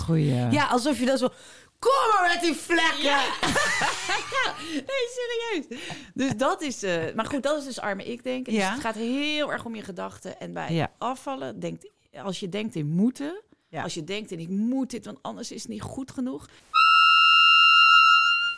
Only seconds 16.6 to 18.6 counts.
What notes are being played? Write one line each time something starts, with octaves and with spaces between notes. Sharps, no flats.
E6 F6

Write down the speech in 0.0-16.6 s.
goeie. Ja, alsof je dan zo... Kom maar met die vlekken! Nee, serieus. Dus dat is... eh, maar goed, dat is dus arme ik denken. Dus Ja. het gaat heel erg om je gedachten. En bij Ja. afvallen, denkt, als je denkt in moeten... Ja. Als je denkt in ik moet dit, want anders is het niet goed genoeg.